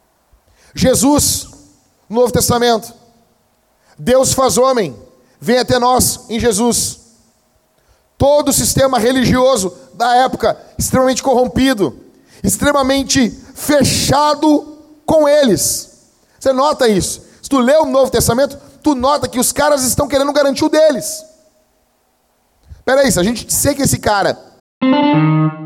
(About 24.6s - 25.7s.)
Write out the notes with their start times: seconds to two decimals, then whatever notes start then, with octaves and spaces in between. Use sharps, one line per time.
24.82 C4
24.93 D4
25.03 D4
25.13 D#3